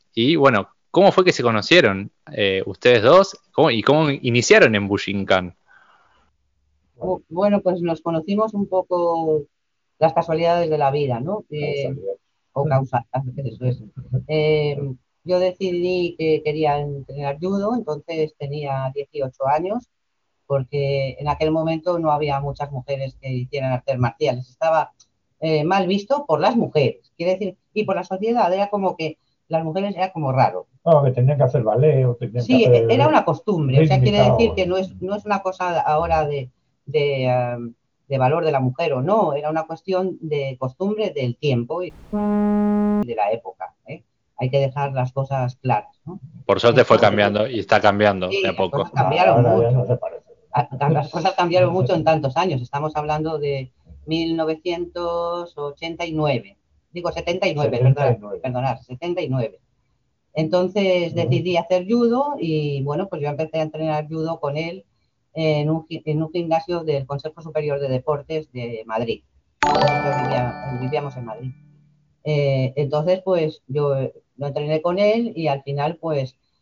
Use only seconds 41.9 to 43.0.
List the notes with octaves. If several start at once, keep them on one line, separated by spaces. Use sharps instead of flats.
G#3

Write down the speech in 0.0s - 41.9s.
Y bueno, ¿cómo fue que se conocieron eh, ustedes dos? ¿Cómo- ¿Y cómo iniciaron en Bushinkan? Bu- Bueno, pues nos conocimos un poco las casualidades de la vida, ¿no? Eh, o causa, eso es. Eh, yo decidí que quería entrenar judo, entonces tenía 18 años, porque en aquel momento no había muchas mujeres que hicieran artes marciales. Estaba eh, mal visto por las mujeres, quiere decir, y por la sociedad, era como que las mujeres era como raro. No, que tenían que hacer ballet o tenían Sí, que hacer... era una costumbre, o sea, quiere rítmica decir que no es, no es una cosa ahora de, de, um, de valor de la mujer o no, era una cuestión de costumbre del tiempo y